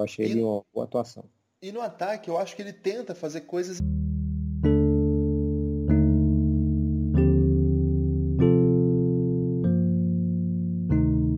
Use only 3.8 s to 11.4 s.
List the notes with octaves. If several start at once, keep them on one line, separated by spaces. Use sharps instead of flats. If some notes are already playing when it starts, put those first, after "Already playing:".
Already playing: D#2 D#3 G3
D#2 D3 A3 D4 A4
D#2 D3 A3 D#4
D#2 D3 F3 C4 G4
C3 F3 C4 F4 A4
G2 F3 A#3
D2 C3 D#3 A3 D#4